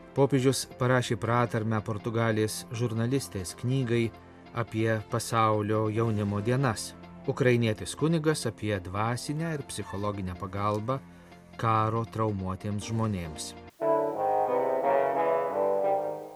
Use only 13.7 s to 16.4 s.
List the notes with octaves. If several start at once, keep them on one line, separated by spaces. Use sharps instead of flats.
F#2 D3 E4
G#2 D#3
E2 C3 E3 B3
F#2 C#3 E3 A#3
E2 C#3 E3 G#3
G2 D3
G#2 D#3 G3